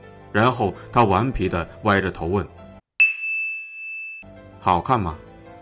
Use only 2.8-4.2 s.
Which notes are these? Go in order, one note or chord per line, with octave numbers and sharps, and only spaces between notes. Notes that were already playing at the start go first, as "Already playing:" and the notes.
E7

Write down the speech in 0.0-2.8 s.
然后她顽皮的歪着头问